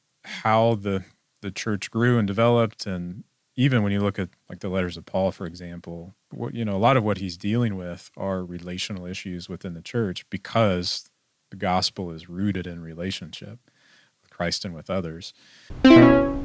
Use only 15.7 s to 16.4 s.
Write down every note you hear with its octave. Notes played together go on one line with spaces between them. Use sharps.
C4
E4
B2
C#4